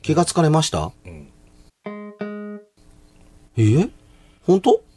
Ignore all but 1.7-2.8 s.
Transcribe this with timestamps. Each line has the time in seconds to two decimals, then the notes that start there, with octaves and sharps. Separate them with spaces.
1.86 G#3
2.21 G#3